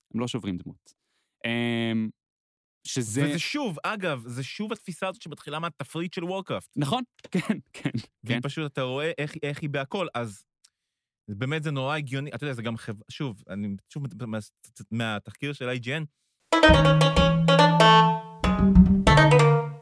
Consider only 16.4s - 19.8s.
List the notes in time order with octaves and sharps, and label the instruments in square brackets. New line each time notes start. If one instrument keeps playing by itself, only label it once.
[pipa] E4
D#4
[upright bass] D#3
[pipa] C#4
C#4
C#4
[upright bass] E3 [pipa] C#4
[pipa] C#4
D4
A3
[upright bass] F#3 [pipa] G#3
[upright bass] G3
F#3
G3
[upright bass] D3 [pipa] A3
[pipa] D#4
B3
A#3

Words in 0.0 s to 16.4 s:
הם לא שוברים דמות. אמ, שזה... וזה שוב, אגב, זה שוב התפיסה הזאת שמתחילה מהתפריט של וורקראפט. נכון, כן, כן, כן. והיא פשוט, אתה רואה איך, איך היא בהכל, אז באמת זה נורא הגיוני, אתה יודע, זה גם חברה, שוב, אני שוב מה, מהתחקיר של IGN,